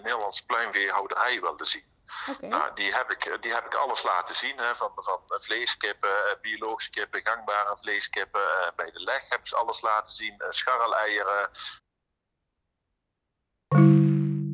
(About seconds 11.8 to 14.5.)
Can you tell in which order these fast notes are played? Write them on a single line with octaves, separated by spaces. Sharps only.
D3 G3 E4